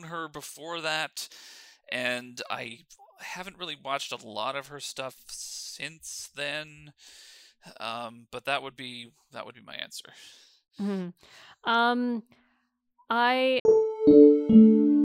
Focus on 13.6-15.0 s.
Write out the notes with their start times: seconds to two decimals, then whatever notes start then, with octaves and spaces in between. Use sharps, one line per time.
13.65 A4
14.07 D4
14.49 A3